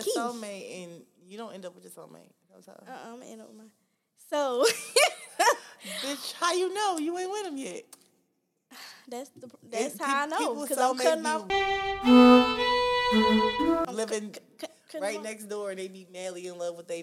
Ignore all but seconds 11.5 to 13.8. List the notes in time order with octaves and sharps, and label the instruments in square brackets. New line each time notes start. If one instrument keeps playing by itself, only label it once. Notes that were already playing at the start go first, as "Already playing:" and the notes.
Already playing: [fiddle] G4
[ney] B3 [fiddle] A4
[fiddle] B4
[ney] A3
A3
D4
E4